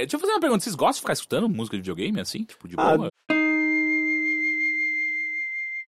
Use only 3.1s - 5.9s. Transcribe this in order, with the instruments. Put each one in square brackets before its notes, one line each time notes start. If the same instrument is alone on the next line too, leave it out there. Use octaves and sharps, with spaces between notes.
[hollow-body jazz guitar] D#4 [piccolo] C7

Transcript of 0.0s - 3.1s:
Deixa eu fazer uma pergunta. Vocês gostam de ficar escutando música de videogame assim? Tipo, de Ah, boa?